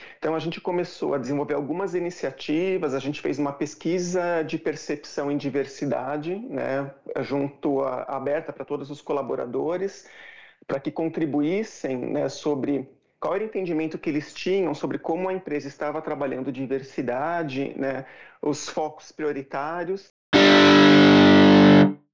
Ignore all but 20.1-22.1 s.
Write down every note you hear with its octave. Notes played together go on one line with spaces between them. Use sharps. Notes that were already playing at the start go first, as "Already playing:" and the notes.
D3 G3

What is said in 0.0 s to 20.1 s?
Então a gente começou a desenvolver algumas iniciativas, a gente fez uma pesquisa de percepção em diversidade, né, junto a, aberta para todos os colaboradores, para que contribuíssem né, sobre qual era o entendimento que eles tinham sobre como a empresa estava trabalhando diversidade, né, os focos prioritários.